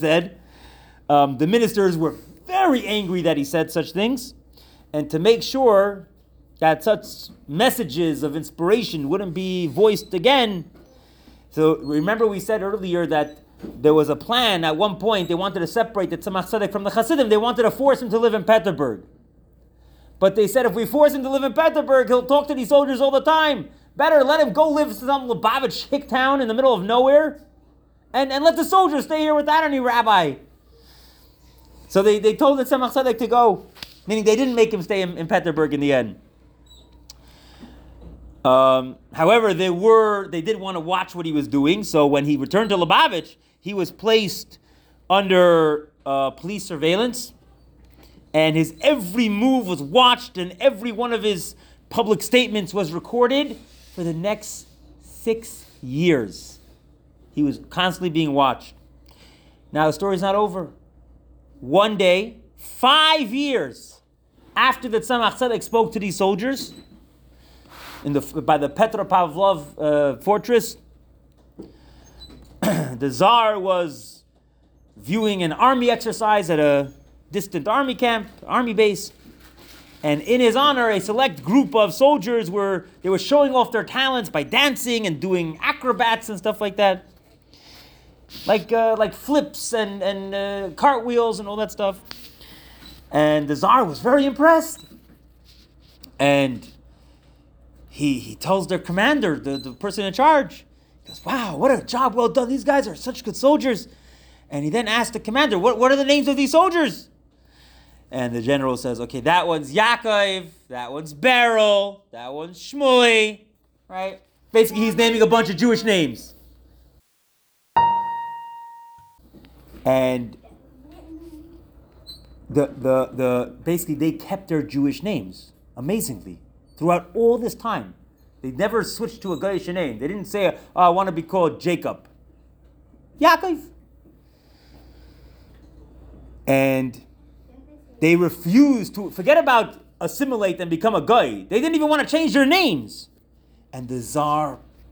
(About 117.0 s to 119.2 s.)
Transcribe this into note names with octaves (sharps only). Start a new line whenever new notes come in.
A#5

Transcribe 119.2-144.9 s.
And the the the basically they kept their Jewish names amazingly throughout all this time. They never switched to a Goyish name. They didn't say, oh, I want to be called Jacob. Yaakov. And they refused to forget about assimilate and become a goy. They didn't even want to change their names. And the czar